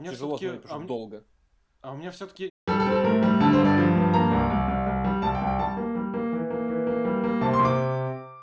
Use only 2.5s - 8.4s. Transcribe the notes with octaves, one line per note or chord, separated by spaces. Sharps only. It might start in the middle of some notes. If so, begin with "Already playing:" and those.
G3 A4
A4
C4
A4
A2 A#4
G3
D3 A5
C5
G2
D5
F3
G2
A#3 A#5
C2
C2
C2
C2
G3
C2 A5
G5
C2
G5
G3 A5
A#3
G3
A#3
E3
A#3
E3
A#3
G3
A#3
C3 A5
C6
C3
D6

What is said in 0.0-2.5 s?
у меня тяжело смотреть, а долго. А у меня все-таки,